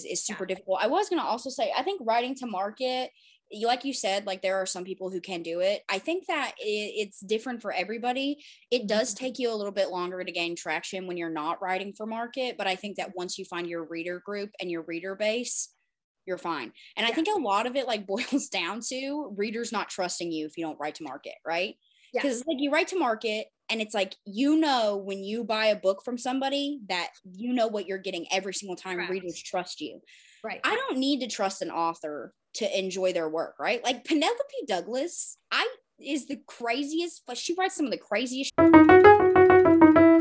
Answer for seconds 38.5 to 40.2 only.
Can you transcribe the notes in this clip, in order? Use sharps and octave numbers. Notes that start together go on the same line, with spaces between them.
E4
D#4
F#4
G#4
F#4
F#4
F#4
E4
D#4
E4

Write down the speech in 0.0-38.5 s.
is super difficult. I was gonna also say, I think writing to market, you like you said, like there are some people who can do it. I think that it, it's different for everybody. It does mm-hmm. take you a little bit longer to gain traction when you're not writing for market, but I think that once you find your reader group and your reader base, you're fine. And I think a lot of it like boils down to readers not trusting you if you don't write to market, right? Yeah. Because like you write to market and it's like you know when you buy a book from somebody that you know what you're getting every single time Correct. readers trust you. right. I don't need to trust an author to enjoy their work, right? Like Penelope Douglas, I is the craziest, but she writes some of the craziest